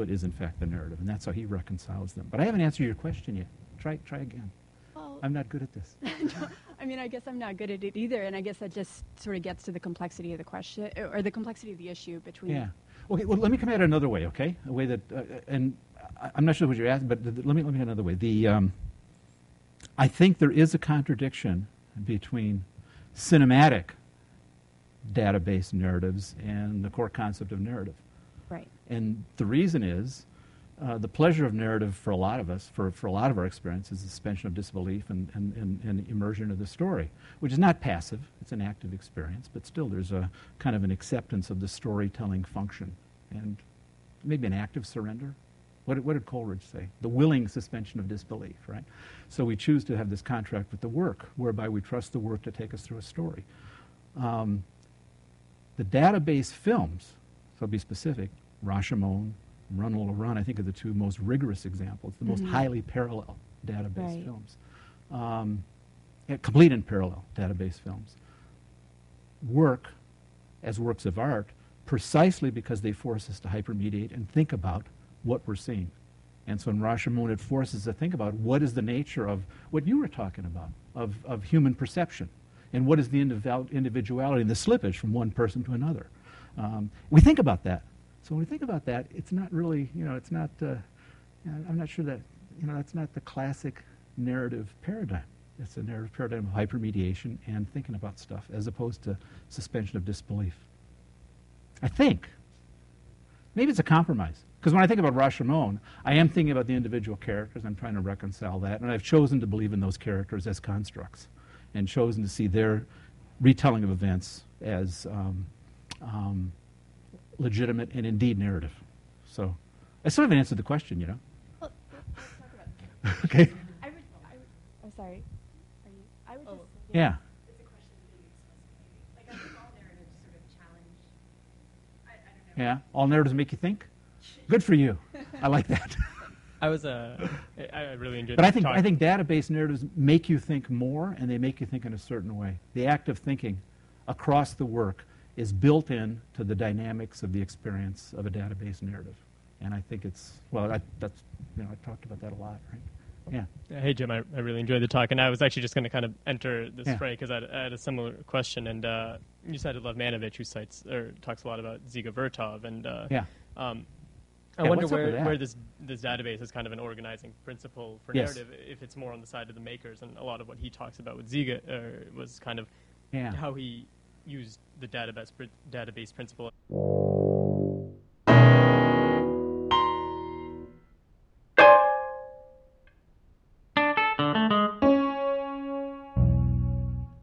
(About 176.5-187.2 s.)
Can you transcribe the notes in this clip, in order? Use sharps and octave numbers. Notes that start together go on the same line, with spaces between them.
G1
E2 B2 D#3 G#3 C#4 E4
A#5 C6 G7
C5 D5 G#5 C6
D4
A4
D3
A3
G#3
C#4
B1 E2